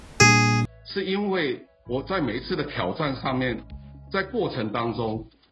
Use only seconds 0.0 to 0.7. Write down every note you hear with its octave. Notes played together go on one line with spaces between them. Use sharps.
A#2 G3 A#3 D4 G#4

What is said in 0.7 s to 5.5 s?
是因为我在每一次的挑战上面，在过程当中